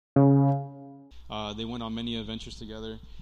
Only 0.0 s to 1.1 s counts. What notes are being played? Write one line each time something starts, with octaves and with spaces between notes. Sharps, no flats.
C#3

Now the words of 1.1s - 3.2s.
Uh, they went on many adventures together,